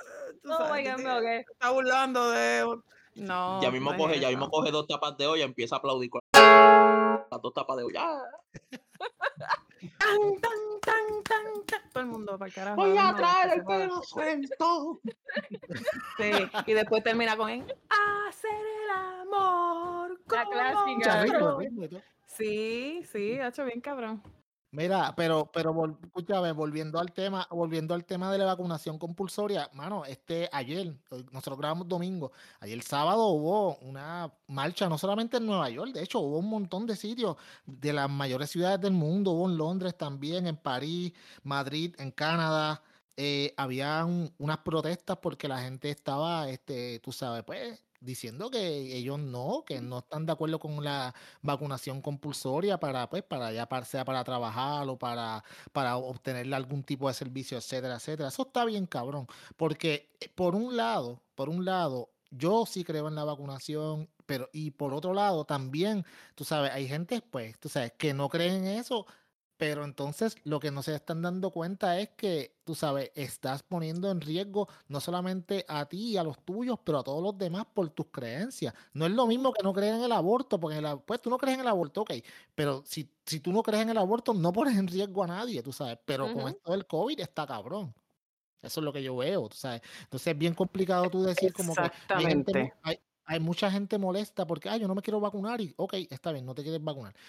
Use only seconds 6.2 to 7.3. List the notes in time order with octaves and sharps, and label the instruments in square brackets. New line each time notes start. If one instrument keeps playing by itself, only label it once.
[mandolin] A3 G#4 A#4 C#5